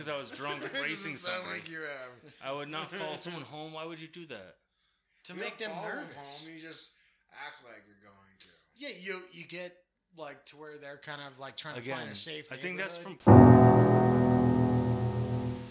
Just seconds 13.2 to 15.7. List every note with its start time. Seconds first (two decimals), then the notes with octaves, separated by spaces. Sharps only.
13.27 E1 A#1 E2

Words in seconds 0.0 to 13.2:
done because I was drunk It doesn't racing sound somebody. like you have. I would not follow someone home. Why would you do that? to You make don't them follow nervous. Home, you just act like you're going to. Yeah, you you get like to where they're kind of like trying to find a safe. I think that's from neighborhood.